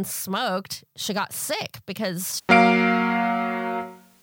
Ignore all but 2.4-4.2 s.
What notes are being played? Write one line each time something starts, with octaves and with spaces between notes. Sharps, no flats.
F#3 A#3 F5 D7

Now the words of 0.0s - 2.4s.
smoked, she got sick because